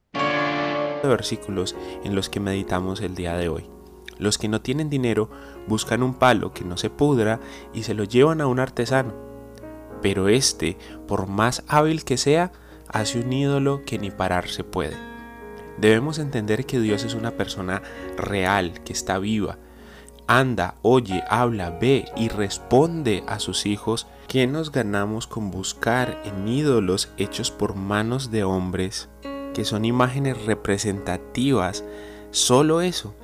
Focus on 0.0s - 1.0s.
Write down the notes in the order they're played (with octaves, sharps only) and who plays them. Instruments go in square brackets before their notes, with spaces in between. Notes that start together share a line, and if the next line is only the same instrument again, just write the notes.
[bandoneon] D3 [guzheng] C#4 C#5 [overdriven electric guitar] D4 F4 [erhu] D5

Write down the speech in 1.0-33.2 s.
de versículos en los que meditamos el día de hoy. Los que no tienen dinero buscan un palo que no se pudra y se lo llevan a un artesano. Pero este, por más hábil que sea, hace un ídolo que ni parar se puede. Debemos entender que Dios es una persona real, que está viva, anda, oye, habla, ve y responde a sus hijos, ¿qué nos ganamos con buscar en ídolos hechos por manos de hombres, que son imágenes representativas? Solo eso,